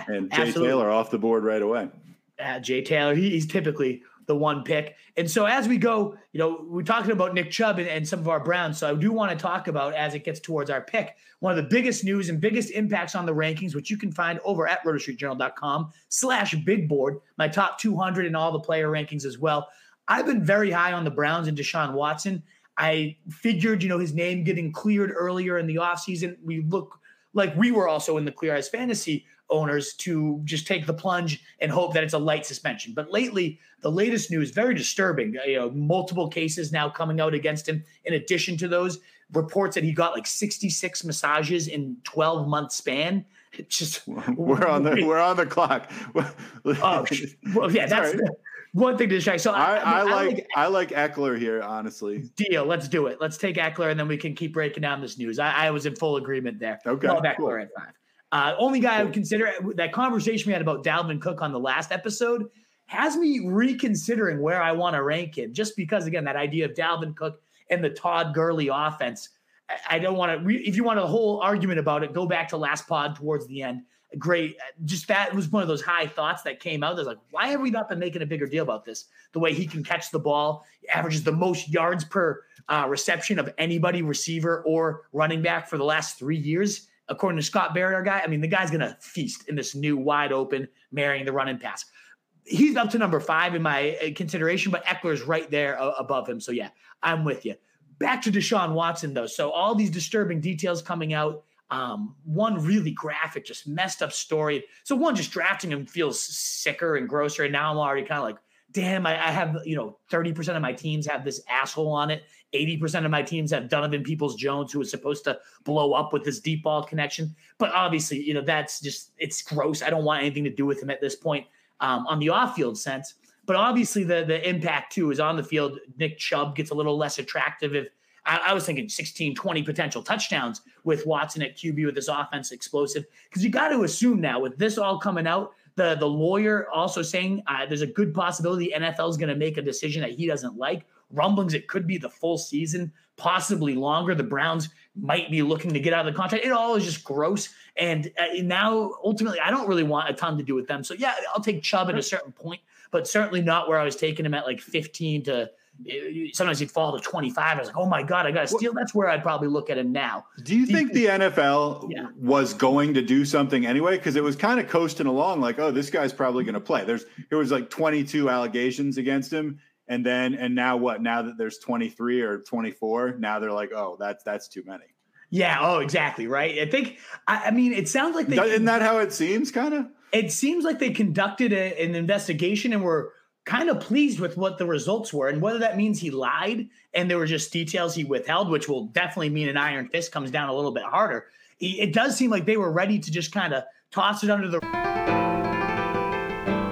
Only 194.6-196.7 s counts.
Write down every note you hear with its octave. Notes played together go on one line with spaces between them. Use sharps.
E4
F4
G4
A4
A2 F3 A3 G4 B4
E4
F4
G4
A4
G4 B4
G4 B4
A4 C5
A4 C5
G2 E3 A3 C5 E5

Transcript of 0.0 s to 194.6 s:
And Jay absolutely. Taylor off the board right away uh, Jay Taylor. He, he's typically the one pick. And so as we go, you know, we're talking about Nick Chubb and, and, some of our Browns. So I do want to talk about as it gets towards our pick, one of the biggest news and biggest impacts on the rankings, which you can find over at rotostreetjournal.com slash big board, my top 200 and all the player rankings as well. I've been very high on the Browns and Deshaun Watson. I figured, you know, his name getting cleared earlier in the offseason. We look like we were also in the clear as fantasy owners to just take the plunge and hope that it's a light suspension. But lately, the latest news very disturbing. You know, multiple cases now coming out against him. In addition to those reports that he got like 66 massages in 12 month span. It's just we're on the we're on the clock. oh, well, yeah, that's the, one thing to check. So I, I, I, mean, I like, like I like Ekeler here, honestly. Deal. Let's do it. Let's take Ekeler, and then we can keep breaking down this news. I, was in full agreement there. Okay, Love Ekeler cool. at five. Uh, only guy I would consider that conversation we had about Dalvin Cook on the last episode has me reconsidering where I want to rank him, just because again that idea of Dalvin Cook and the Todd Gurley offense. I, don't want to. Re- if you want a whole argument about it, go back to last pod towards the end. Great, just that was one of those high thoughts that came out. There's like, why have we not been making a bigger deal about this? The way he can catch the ball, averages the most yards per uh, reception of anybody receiver or running back for the last three years according to Scott Barrett, our guy, I mean, the guy's going to feast in this new wide open, marrying the run and pass. He's up to number five in my uh, consideration, but Ekeler's right there uh, above him. So, yeah, I'm with you. Back to Deshaun Watson, though. So, all these disturbing details coming out. Um, one really graphic, just messed up story. So, one, just drafting him feels sicker and grosser. And now I'm already kind of like, damn, I, I, have, you know, 30% of my teams have this asshole on it. 80% of my teams have Donovan Peoples Jones, who is supposed to blow up with this deep ball connection. But obviously, you know, that's just, it's gross. I don't want anything to do with him at this point um, on the off field sense. But obviously, the, the impact too is on the field. Nick Chubb gets a little less attractive if I, was thinking 16, 20 potential touchdowns with Watson at QB with this offense explosive. Because you got to assume now, with this all coming out, the the lawyer also saying uh, there's a good possibility NFL is going to make a decision that he doesn't like. Rumblings it could be the full season, possibly longer. The Browns might be looking to get out of the contract. It all is just gross. And uh, now, ultimately, I don't really want a ton to do with them. So yeah, I'll take Chubb at a certain point, but certainly not where I was taking him at like 15 to sometimes he'd fall to 25. I was like, oh my God, I got to steal. That's where I'd probably look at him now. Do you think the NFL yeah. was going to do something anyway? Because it was kind of coasting along like, oh, this guy's probably going to play. There's there was like 22 allegations against him. And then and now what? Now that there's 23 or 24, now they're like, oh, that's that's too many. Yeah. Oh, exactly. Right. I think. I, I mean, it sounds like they. Isn't that how it seems? Kind of. It seems like they conducted a, an investigation and were kind of pleased with what the results were. And whether that means he lied and there were just details he withheld, which will definitely mean an iron fist comes down a little bit harder. It does seem like they were ready to just kind of toss it under the